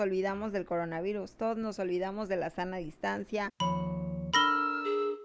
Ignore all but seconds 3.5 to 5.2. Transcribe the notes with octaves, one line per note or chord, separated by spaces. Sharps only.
D#2 F3 C#5 B5
D4 A4 A#4 B5 E6 F6 A#6 G7
G#4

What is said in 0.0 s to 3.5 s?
olvidamos del coronavirus, todos nos olvidamos de la sana distancia.